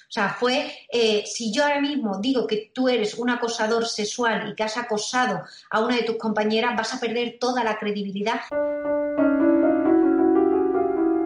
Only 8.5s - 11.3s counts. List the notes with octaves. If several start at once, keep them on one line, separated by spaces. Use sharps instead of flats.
D4
D4
C#4 D#4
D4 E4
D#4 F4
E4 F#4
C#4
E4 F#4
F4 G4
F#4 G#4
F4 G4
E4 F#4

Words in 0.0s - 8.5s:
O sea, fue, eh, si yo ahora mismo digo que tú eres un acosador sexual y que has acosado a una de tus compañeras, vas a perder toda la credibilidad